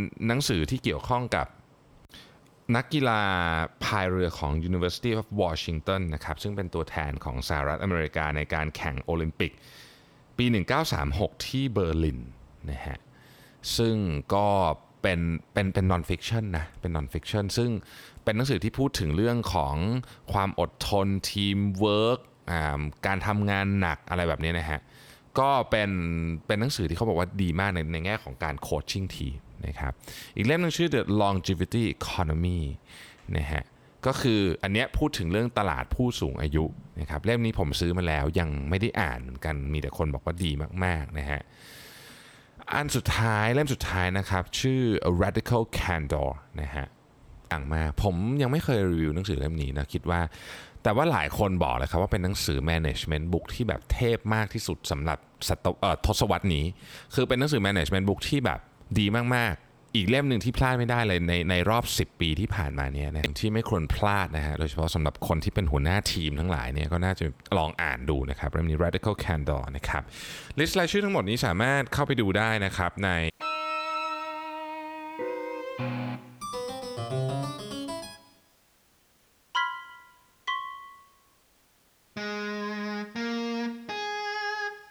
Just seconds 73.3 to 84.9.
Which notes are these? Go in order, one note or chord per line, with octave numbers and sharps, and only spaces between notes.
D#4 E6
F#4 B4 C5
G#2 B2 F#3
D6
B3
C4
B3
A#2
C3
C#3
D4
G#3
C#4
E4
G#5
B5 C6 F6 G#6 B6
C6 C#6 B6
G#3
A#3
G#4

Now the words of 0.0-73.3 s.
หนังสือที่เกี่ยวข้องกับนักกีฬา พายเรือของ University of Washington นะครับซึ่งเป็นตัวแทนของสหรัฐอเมริกาในการแข่งโอลิมปิก ปี 1936 ที่เบอร์ลิน นะฮะซึ่งก็เป็น เป็นเป็น non-fiction นะเป็น non-fiction ซึ่ง เป็นหนังสือที่พูดถึงเรื่องของความอดทนทีมเวิร์กการทำงานหนักอะไรแบบนี้นะฮะก็เป็น เป็นหนังสือที่เขาบอกว่าดีมากในในแง่ของการ coaching ทีม นะครับ อีกเล่มหนึ่งชื่อ The Longevity Economy นะฮะก็คืออันเนี้ยพูดถึงเรื่องตลาดผู้สูงอายุนะครับเล่มนี้ผมซื้อมาแล้วยังไม่ได้อ่านเหมือนกันมีแต่คนบอกว่าดีมากๆนะฮะอันสุดท้ายเล่มสุดท้ายนะครับ ชื่อ Radical Candor นะฮะอ่างมาผมยังไม่เคยรีวิวหนังสือเล่มนี้นะคิดว่า แต่ว่าหลายคนบอกเลยครับว่าเป็นหนังสือ management book ที่แบบเทพมากที่สุดสำหรับ ศตวเอ่อทศวรรษนี้ คือเป็นหนังสือ management book ที่แบบ ดี มากๆ อีกเล่มหนึ่งที่พลาดไม่ได้เลยในในรอบ 10 ปีที่ผ่านมาเนี่ยนะที่ไม่ควรพลาดนะฮะโดยเฉพาะสำหรับคนที่เป็นหัวหน้าทีมทั้งหลายเนี่ยก็น่าจะ ลองอ่านดูนะครับเล่มนี้ Radical Candor นะครับ ลิสต์รายชื่อทั้งหมดนี้สามารถเข้าไปดูได้นะครับใน